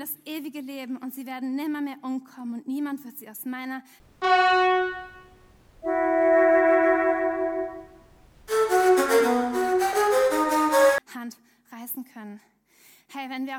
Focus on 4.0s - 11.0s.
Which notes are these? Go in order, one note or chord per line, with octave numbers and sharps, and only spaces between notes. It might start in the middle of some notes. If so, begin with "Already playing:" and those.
F#4
E4 F#4 E5
A4
F#4
C#4
A#4
B3
F#4
G5
G#4
C5
D#4
D#4
C#5